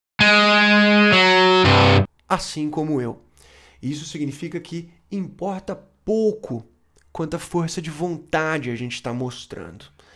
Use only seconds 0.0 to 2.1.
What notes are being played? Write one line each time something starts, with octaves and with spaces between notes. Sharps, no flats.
G#3
F#3
G2 C3